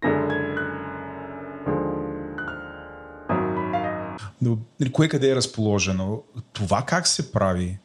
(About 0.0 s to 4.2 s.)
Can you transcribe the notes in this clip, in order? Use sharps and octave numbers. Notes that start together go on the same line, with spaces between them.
F#1 F#2 D3 G#3 A#6
G#6
F#6
D#2 D3 F3 G#3
F#6
F6
G#1 F#2 D#3 F#3 D#6
B5
F5
D#5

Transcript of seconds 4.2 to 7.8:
Но нали, кое къде е разположено? Това как се прави?